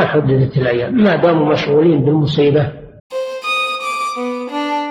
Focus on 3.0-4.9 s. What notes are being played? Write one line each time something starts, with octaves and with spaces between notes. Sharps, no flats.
C5
D#6
D6
B3
D4